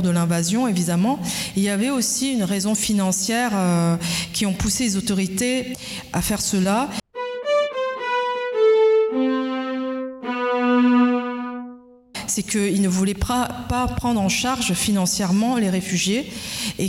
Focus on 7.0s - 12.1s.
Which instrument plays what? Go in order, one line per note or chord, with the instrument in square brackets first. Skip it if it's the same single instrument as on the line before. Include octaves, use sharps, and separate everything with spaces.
[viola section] B4
D5
C5
B4
A4
C4
B3